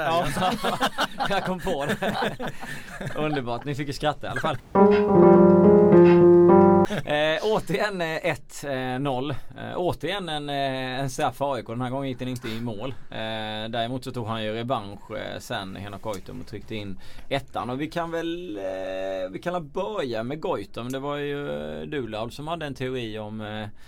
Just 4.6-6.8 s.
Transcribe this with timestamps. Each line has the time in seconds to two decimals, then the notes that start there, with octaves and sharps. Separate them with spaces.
4.75 G3
4.79 G#3
5.08 G3
5.15 F3
5.22 G3
5.35 G3
5.64 G#3
5.92 F3
6.21 F3
6.49 G3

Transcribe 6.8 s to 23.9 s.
Eh, återigen 1-0. Eh, eh, återigen en, eh, en straff för AIK. Den här gången gick den inte i mål. Eh, däremot så tog han ju revansch eh, sen, Henok Goitom och tryckte in ettan. Och vi kan väl vi kan börja med Goitom. Det var ju Dulaul som hade en teori om,